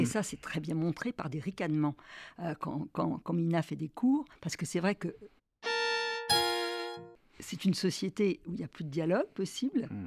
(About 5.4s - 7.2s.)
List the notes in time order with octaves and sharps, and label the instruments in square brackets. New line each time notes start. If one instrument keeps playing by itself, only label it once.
[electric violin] A#4 A5
[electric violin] F4 A#4 [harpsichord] G#5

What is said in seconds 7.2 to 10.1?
c'est une société où il n'y a plus de dialogue possible, mm.